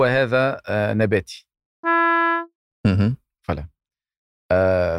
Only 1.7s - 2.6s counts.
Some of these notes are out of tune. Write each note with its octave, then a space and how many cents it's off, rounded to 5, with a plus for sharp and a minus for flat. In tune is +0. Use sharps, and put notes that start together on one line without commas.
E4 +30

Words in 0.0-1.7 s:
هذا آه نباتي.